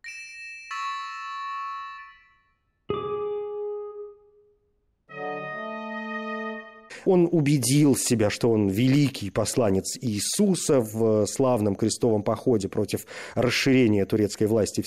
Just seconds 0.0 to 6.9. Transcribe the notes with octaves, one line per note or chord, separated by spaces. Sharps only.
A#6 D7 E7
C#6 E6 A6 B6
G#4 D6
D3 F#3 D#5
A3